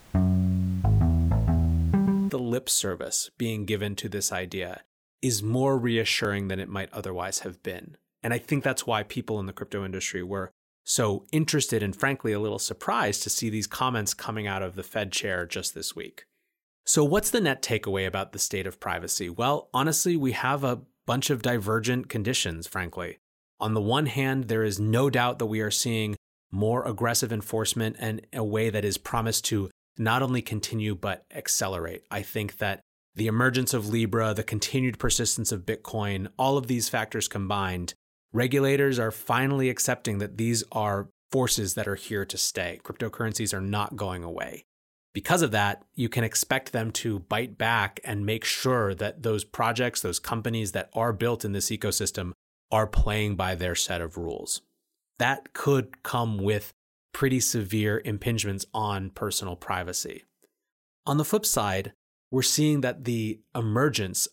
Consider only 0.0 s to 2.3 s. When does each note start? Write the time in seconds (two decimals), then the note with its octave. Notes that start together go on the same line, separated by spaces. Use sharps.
0.15 F#2
0.84 G#1
1.01 E2
1.31 A1
1.48 E2
1.94 G3
2.08 G3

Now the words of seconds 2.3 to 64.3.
the lip service being given to this idea is more reassuring than it might otherwise have been. And I think that's why people in the crypto industry were so interested and frankly a little surprised to see these comments coming out of the Fed chair just this week. So, what's the net takeaway about the state of privacy? Well, honestly, we have a bunch of divergent conditions, frankly. On the one hand, there is no doubt that we are seeing more aggressive enforcement and a way that is promised to not only continue but accelerate. I think that the emergence of Libra, the continued persistence of Bitcoin, all of these factors combined, regulators are finally accepting that these are forces that are here to stay. Cryptocurrencies are not going away. Because of that, you can expect them to bite back and make sure that those projects, those companies that are built in this ecosystem are playing by their set of rules. That could come with pretty severe impingements on personal privacy. On the flip side, we're seeing that the emergence